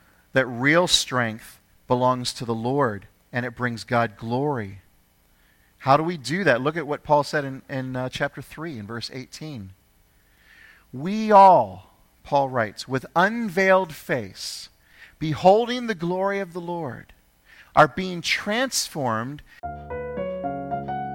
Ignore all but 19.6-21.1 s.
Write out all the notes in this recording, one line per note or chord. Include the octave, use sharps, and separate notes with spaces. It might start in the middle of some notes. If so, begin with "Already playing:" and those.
D2 F5
D2 B4
F#3 C#5
C#3 F5
C#2 F5
F#5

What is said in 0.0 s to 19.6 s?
that real strength belongs to the Lord and it brings God glory. How do we do that? Look at what Paul said in, in uh, chapter 3 in verse 18. We all, Paul writes, with unveiled face, beholding the glory of the Lord, are being transformed